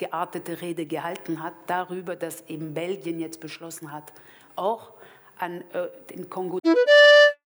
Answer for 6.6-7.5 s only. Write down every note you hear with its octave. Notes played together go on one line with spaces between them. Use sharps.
E4
B4
D5